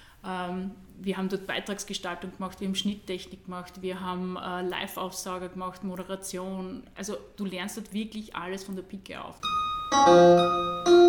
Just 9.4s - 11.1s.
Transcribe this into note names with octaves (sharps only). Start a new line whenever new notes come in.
D#6
C#4
F3
D#6
F4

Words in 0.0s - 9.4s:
Ähm, wir haben dort Beitragsgestaltung gemacht, wir haben Schnitttechnik gemacht, wir haben äh, Live-Aufsager gemacht, Moderation. Also du lernst dort wirklich alles von der Pike auf.